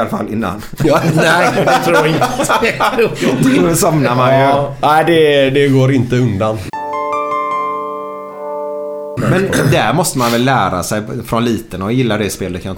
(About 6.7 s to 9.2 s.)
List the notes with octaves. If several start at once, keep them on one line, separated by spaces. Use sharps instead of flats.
G2 D3 C4 A5
C6
D6
C6
G2 D3 C4 C6
D3 G3 D4